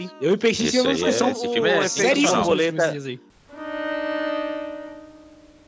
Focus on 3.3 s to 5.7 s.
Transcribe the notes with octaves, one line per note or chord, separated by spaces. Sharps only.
D4 D#4